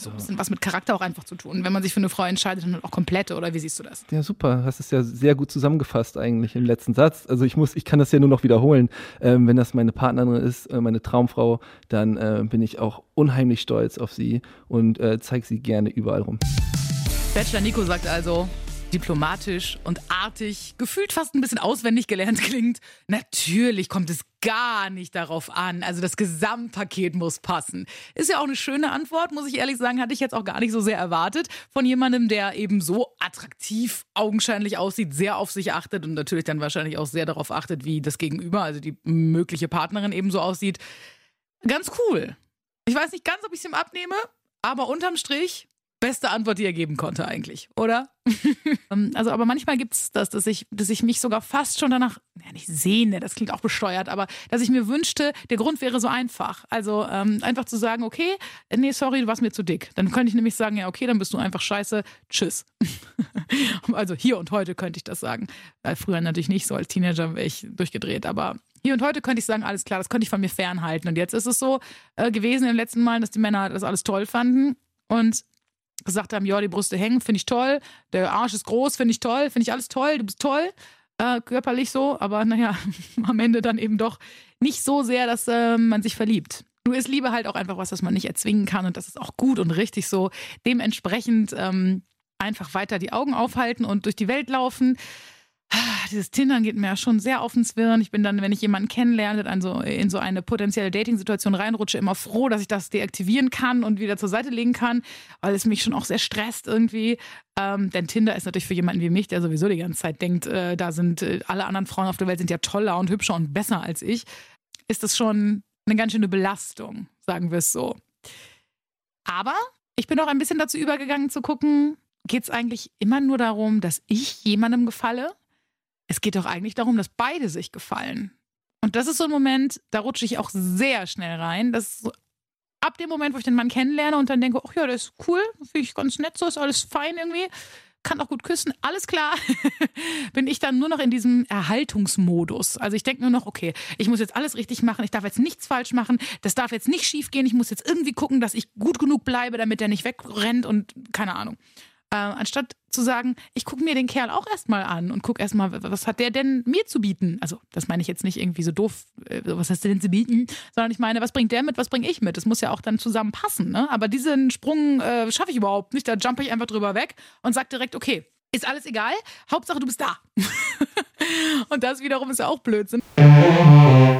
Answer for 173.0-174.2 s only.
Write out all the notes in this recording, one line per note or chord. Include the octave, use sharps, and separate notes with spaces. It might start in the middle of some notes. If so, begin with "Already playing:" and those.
D3
F3
E3
F3
D3
C3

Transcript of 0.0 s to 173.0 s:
so ein bisschen was mit Charakter auch einfach zu tun. Wenn man sich für eine Frau entscheidet, dann auch komplette, oder wie siehst du das? Ja, super. Hast es ja sehr gut zusammengefasst eigentlich im letzten Satz. Also ich muss, ich kann das ja nur noch wiederholen. Ähm, wenn das meine Partnerin ist, äh, meine Traumfrau, dann äh, bin ich auch unheimlich stolz auf sie und äh, zeige sie gerne überall rum. Bachelor Nico sagt also, diplomatisch und artig, gefühlt fast ein bisschen auswendig gelernt klingt. Natürlich kommt es gar nicht darauf an. Also das Gesamtpaket muss passen. Ist ja auch eine schöne Antwort, muss ich ehrlich sagen, hatte ich jetzt auch gar nicht so sehr erwartet von jemandem, der eben so attraktiv augenscheinlich aussieht, sehr auf sich achtet und natürlich dann wahrscheinlich auch sehr darauf achtet, wie das Gegenüber, also die mögliche Partnerin eben so aussieht. Ganz cool. Ich weiß nicht ganz, ob ich es ihm abnehme, aber unterm Strich beste Antwort, die er geben konnte eigentlich, oder? Ähm, also, aber manchmal gibt es das, dass ich, dass ich mich sogar fast schon danach, ja nicht sehne, das klingt auch besteuert, aber dass ich mir wünschte, der Grund wäre so einfach. Also ähm, einfach zu sagen, okay, nee, sorry, du warst mir zu dick. Dann könnte ich nämlich sagen, ja, okay, dann bist du einfach scheiße, tschüss. also hier und heute könnte ich das sagen. Weil früher natürlich nicht, so als Teenager wäre ich durchgedreht, aber hier und heute könnte ich sagen, alles klar, das könnte ich von mir fernhalten. Und jetzt ist es so äh, gewesen in den letzten Malen, dass die Männer das alles toll fanden. Und gesagt haben, ja, die Brüste hängen, finde ich toll, der Arsch ist groß, finde ich toll, finde ich alles toll, du bist toll, äh, körperlich so, aber naja, am Ende dann eben doch nicht so sehr, dass äh, man sich verliebt. Nur ist Liebe halt auch einfach was, was man nicht erzwingen kann und das ist auch gut und richtig so. Dementsprechend ähm, einfach weiter die Augen aufhalten und durch die Welt laufen dieses Tindern geht mir ja schon sehr auf den Zwirn. Ich bin dann, wenn ich jemanden kennenlerne, dann so in so eine potenzielle Dating-Situation reinrutsche, immer froh, dass ich das deaktivieren kann und wieder zur Seite legen kann, weil es mich schon auch sehr stresst irgendwie. Ähm, denn Tinder ist natürlich für jemanden wie mich, der sowieso die ganze Zeit denkt, äh, da sind äh, alle anderen Frauen auf der Welt sind ja toller und hübscher und besser als ich, ist das schon eine ganz schöne Belastung, sagen wir es so. Aber ich bin auch ein bisschen dazu übergegangen zu gucken, geht es eigentlich immer nur darum, dass ich jemandem gefalle? Es geht doch eigentlich darum, dass beide sich gefallen. Und das ist so ein Moment, da rutsche ich auch sehr schnell rein. Das so ab dem Moment, wo ich den Mann kennenlerne und dann denke, ach ja, der ist cool, finde ich ganz nett, so ist alles fein irgendwie, kann auch gut küssen, alles klar, bin ich dann nur noch in diesem Erhaltungsmodus. Also ich denke nur noch, okay, ich muss jetzt alles richtig machen, ich darf jetzt nichts falsch machen, das darf jetzt nicht schief gehen, ich muss jetzt irgendwie gucken, dass ich gut genug bleibe, damit der nicht wegrennt und keine Ahnung. Äh, anstatt zu sagen, ich gucke mir den Kerl auch erstmal an und gucke erstmal, was hat der denn mir zu bieten? Also, das meine ich jetzt nicht irgendwie so doof, äh, was hast du denn zu bieten, sondern ich meine, was bringt der mit, was bringe ich mit? Das muss ja auch dann zusammen passen. Ne? Aber diesen Sprung äh, schaffe ich überhaupt nicht. Da jumpe ich einfach drüber weg und sage direkt, okay, ist alles egal, Hauptsache du bist da. und das wiederum ist ja auch Blödsinn.